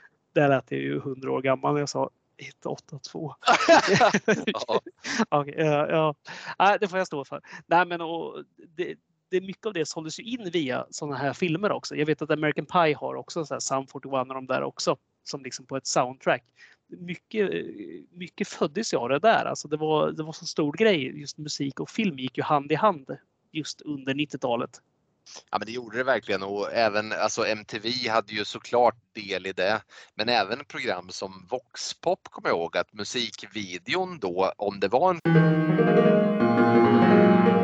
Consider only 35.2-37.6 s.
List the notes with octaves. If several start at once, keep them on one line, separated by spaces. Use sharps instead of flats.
E3
D#3
F#3
A#3
G#3
A#3
G#3
A#2
A#2
A#2
G#2
A#2
F#3
G#3
A#3